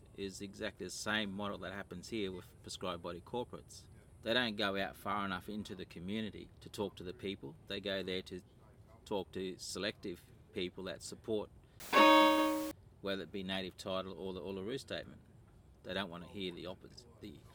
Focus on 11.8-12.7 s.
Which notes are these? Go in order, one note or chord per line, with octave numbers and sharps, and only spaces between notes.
D#4 C#5